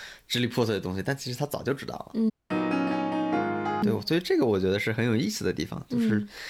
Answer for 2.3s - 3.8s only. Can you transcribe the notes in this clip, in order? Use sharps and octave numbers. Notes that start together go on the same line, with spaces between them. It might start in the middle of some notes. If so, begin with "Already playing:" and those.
A#2 F#3 B3 D#4
C#4
D#4
C#4
D#4
G#2 D#3 G#3 F4
G#4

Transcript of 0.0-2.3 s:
支离破碎的东西，但其实她早就知道了。